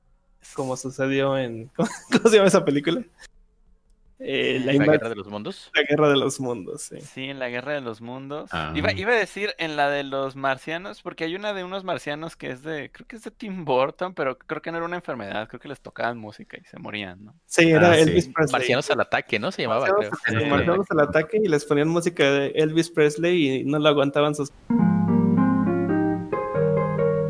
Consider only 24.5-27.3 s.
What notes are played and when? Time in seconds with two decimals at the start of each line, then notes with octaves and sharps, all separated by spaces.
24.70 A#3
24.79 G#2 F3 G#3
25.08 G3 A#3
25.37 G#3 C4
25.66 C#4 F4
25.89 D#4 G4
26.33 G#4 C5
26.54 G2 D#3 A#4 C#5
26.77 G#4 C5
26.98 A#4 C#5